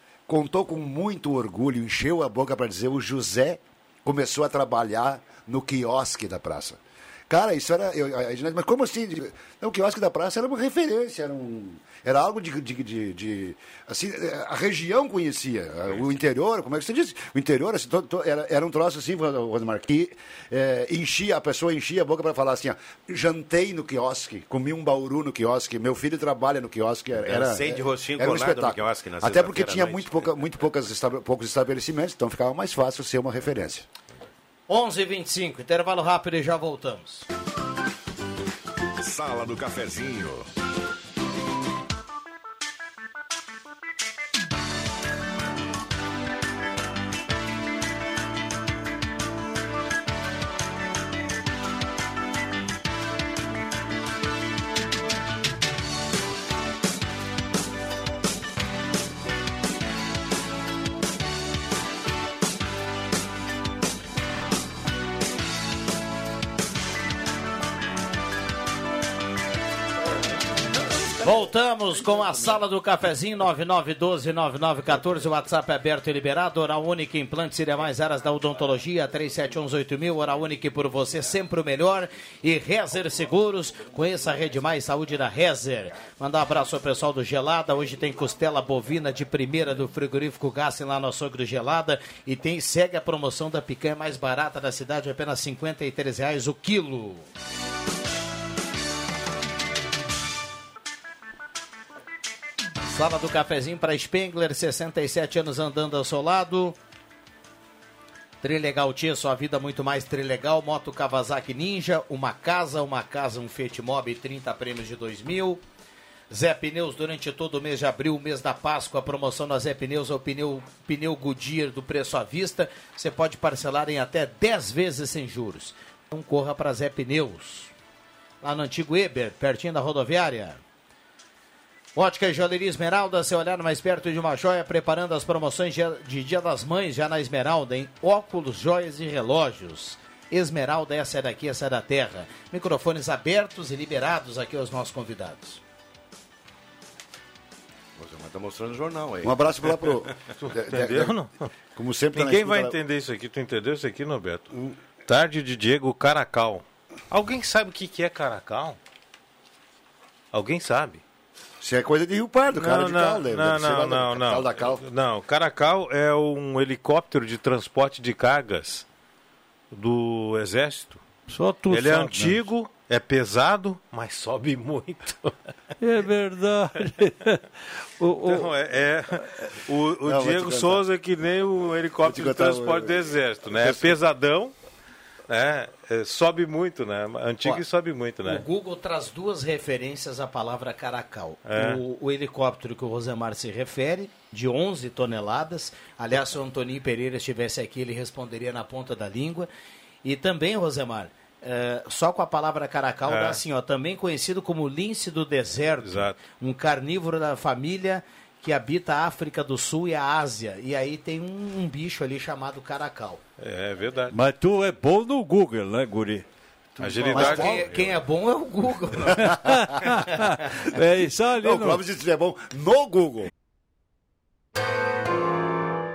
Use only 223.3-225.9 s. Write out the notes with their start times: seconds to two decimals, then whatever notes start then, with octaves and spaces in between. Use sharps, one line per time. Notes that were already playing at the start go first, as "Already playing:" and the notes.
224.56 A2 A3 B3 F#4 C5 G6
225.05 F#2 E3 G#3 F4 D5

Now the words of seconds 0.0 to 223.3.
contou com muito orgulho, encheu a boca para dizer o José começou a trabalhar no quiosque da praça. Cara, isso era. Eu, a mas como assim? Não, o quiosque da praça era uma referência, era, um, era algo de, de, de, de- Assim, a região conhecia. O interior, como é que você diz? O interior, assim, to- to- era, era um troço assim, Rosmar, que é, enchia, a pessoa enchia a boca para falar assim: ó, jantei no quiosque, comi um bauru no quiosque, meu filho trabalha no quiosque. Era, era, de rostinho era um espetáculo. quiosque Até porque tinha muito, pouca, muito poucas, poucos estabelecimentos, então ficava mais fácil ser uma referência. 11h25, intervalo rápido e já voltamos. Sala do Cafezinho. Voltamos com a sala do cafezinho 9912-9914, o WhatsApp é aberto e liberado. Oral Única Implantes e demais áreas da odontologia 37118000. Oral Única por você sempre o melhor. E Rezer Seguros, conheça a Rede Mais Saúde da Rezer. Mandar um abraço ao pessoal do Gelada. Hoje tem costela bovina de primeira do frigorífico Gassen lá no açougue do Gelada. E tem segue a promoção da picanha mais barata da cidade, apenas 53 reais o quilo. Sala do cafezinho para Spengler, 67 anos andando ao seu lado. Trilegal Tia, sua vida muito mais trilegal. Moto Kawasaki Ninja, uma casa, uma casa, um Fiat Mobi, 30 prêmios de 2000. Zé Pneus, durante todo o mês de abril, mês da Páscoa, a promoção na Zé Pneus é o pneu, pneu Goodyear do preço à vista. Você pode parcelar em até 10 vezes sem juros. Então corra para Zé Pneus. Lá no antigo Eber, pertinho da rodoviária. Ótica e Joalheria Esmeralda, seu olhar mais perto de uma joia, preparando as promoções de Dia das Mães já na Esmeralda, em óculos, joias e relógios. Esmeralda, essa é daqui, essa é da terra. Microfones abertos e liberados aqui aos nossos convidados. Tá mostrando o jornal aí. Um abraço lá pro. Entendeu? Não? Como sempre, tá Ninguém vai entender isso aqui. Tu entendeu isso aqui, Norberto? Tarde de Diego Caracal. Alguém sabe o que, que é Caracal? Alguém sabe? Isso é coisa de Rio Pardo, cara de cal, deve- não, deve ser lá não, da não, capital não. da cal. Não, Caracal é um helicóptero de transporte de cargas do Exército. Só tu Ele é sabe, né? antigo, é pesado, mas sobe muito. É verdade. o, o- Então, é, é- o, o Não, Diego. Souza é que nem o helicóptero de transporte o- do Exército, né? É pesadão? É, sobe muito, né? Antigo e sobe muito, O né? Google traz duas referências à palavra caracal. É. O, o helicóptero que o Rosemar se refere, de 11 toneladas. Aliás, se o Antoninho Pereira estivesse aqui, ele responderia na ponta da língua. E também, Rosemar, eh, só com a palavra caracal, É. dá assim, ó, também conhecido como lince do deserto. Exato. Um carnívoro da família que habita a África do Sul e a Ásia. E aí tem um, um bicho ali chamado caracal. É verdade. Mas tu é bom no Google, né, guri? Mas Agilidade. quem, quem é bom é o Google. é isso ali Não, o no, Clóvis disse que é bom no Google.